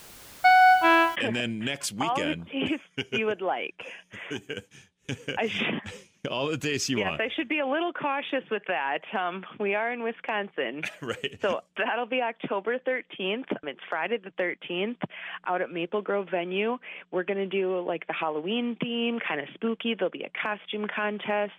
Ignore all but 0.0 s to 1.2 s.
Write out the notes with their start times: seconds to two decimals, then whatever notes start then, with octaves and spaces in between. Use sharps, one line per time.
0.44 F#5
0.83 E4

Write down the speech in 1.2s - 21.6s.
And then next weekend. all the taste you would like. I all the days you yes, want. I should be a little cautious with that. Um, we are in Wisconsin, right? So that'll be October 13th. It's Friday the 13th out at Maple Grove venue. We're going to do like the Halloween theme, kind of spooky. There'll be a costume contest.